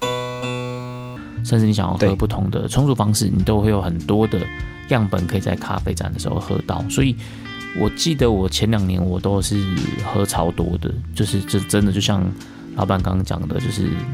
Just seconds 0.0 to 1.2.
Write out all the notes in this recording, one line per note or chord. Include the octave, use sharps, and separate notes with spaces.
B2 B4
B2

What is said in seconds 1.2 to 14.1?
甚至你想要喝不同的冲煮方式，你都会有很多的样本可以在咖啡展的时候喝到。所以我记得我前两年我都是喝超多的，就是这真的就像老板刚刚讲的，就是